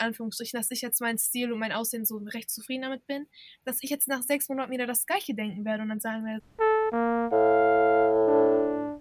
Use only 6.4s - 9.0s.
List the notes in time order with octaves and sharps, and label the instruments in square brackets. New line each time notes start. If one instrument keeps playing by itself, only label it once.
[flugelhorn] A4
A#3
[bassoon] A2 [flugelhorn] F5
[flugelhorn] D4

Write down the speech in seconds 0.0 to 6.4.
Anführungsstrichen, dass ich jetzt mein Stil und mein Aussehen so recht zufrieden damit bin, dass ich jetzt nach sechs Monaten wieder das Gleiche denken werde und dann sagen werde